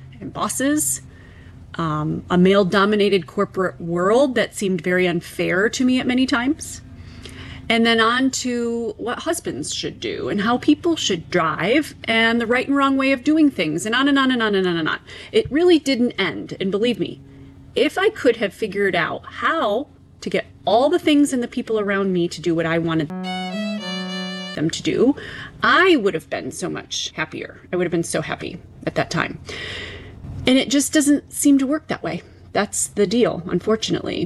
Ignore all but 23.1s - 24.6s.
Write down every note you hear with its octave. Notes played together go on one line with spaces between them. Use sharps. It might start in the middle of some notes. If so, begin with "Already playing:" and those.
Already playing: F#3
F#5
G#3 E5
F#3 D5
D5